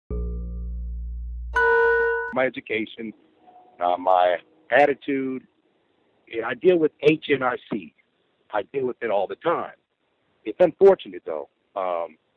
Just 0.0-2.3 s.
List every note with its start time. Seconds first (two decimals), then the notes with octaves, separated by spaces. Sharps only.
0.11 A#1
1.56 A#4 B5 F#6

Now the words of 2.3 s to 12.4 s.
my education, not my attitude. And I deal with HNIC. I deal with it all the time. It's unfortunate though, um,